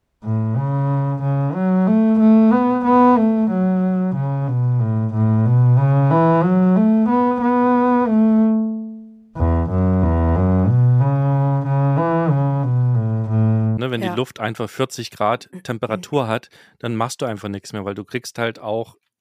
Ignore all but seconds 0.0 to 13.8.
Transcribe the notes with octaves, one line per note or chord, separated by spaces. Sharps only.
A2
C#3
C#3
F#3
A3
A3
B3
B3
A3
F#3
C#3
B2
A2
A2
B2
C#3
E3
F#3
A3
B3
B3
A3
E2
F#2
E2
F#2
B2
C#3
C#3
E3
C#3
B2
A2
A2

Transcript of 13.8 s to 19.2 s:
Ne? Wenn ja. die Luft einfach 40 Grad mhm. Temperatur hat, dann machst du einfach nichts mehr, weil du kriegst halt auch,